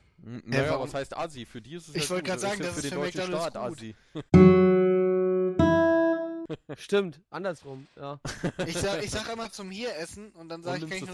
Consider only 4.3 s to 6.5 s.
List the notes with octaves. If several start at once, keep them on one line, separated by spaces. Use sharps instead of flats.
F#3
E4